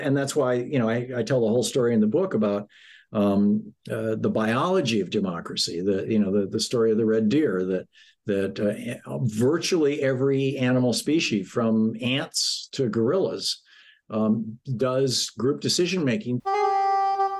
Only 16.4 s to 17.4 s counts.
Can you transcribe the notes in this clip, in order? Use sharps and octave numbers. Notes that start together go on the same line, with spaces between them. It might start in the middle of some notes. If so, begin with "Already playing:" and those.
G4
G#4
G4
G4